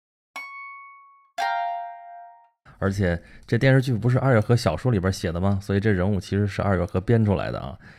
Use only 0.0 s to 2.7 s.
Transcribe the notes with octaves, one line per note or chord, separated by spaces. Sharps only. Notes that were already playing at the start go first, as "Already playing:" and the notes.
C#6
F5 G5 A#5